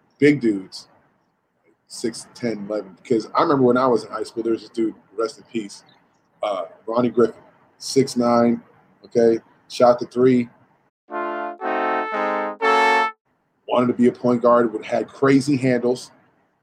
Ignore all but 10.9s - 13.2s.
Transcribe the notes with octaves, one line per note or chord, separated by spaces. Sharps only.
A3 D4 F4
A3 C4 D#4 F#4 A4
G#3 C4 D#4
A#3 C#4 F#4 A4